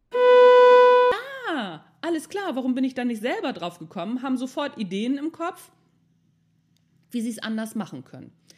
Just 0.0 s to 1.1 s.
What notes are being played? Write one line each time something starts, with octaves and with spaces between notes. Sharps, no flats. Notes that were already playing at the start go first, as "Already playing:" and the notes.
B4